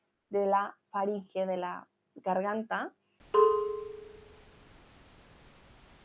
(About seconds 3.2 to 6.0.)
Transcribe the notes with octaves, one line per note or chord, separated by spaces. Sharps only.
G#4 A4 C6